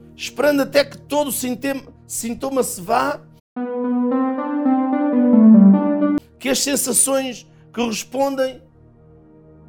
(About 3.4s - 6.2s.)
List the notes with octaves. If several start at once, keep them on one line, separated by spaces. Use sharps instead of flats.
B3
B3
C4
D4
C4
D4
B3
A3
G3
D4
D4